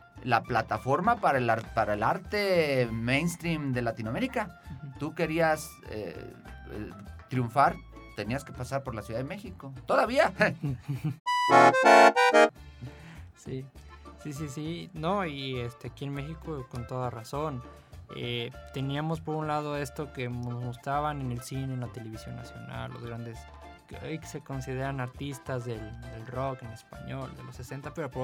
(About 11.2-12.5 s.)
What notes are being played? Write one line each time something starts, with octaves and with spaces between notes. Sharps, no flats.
B5
B2 E3 C#4 F4 F#4 A4
C5
A3 C#4 F4 A#4 F#5 A5
B4 G5 A#5
A#3 D#4 G#4 A#4 D#5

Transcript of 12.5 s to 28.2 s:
Sí, sí, sí, sí. No, y este, aquí en México con toda razón. Eh, teníamos por un lado esto que nos mostraban en el cine, en la televisión nacional, los grandes que hoy se consideran artistas del, del, rock en español de los 60, pero por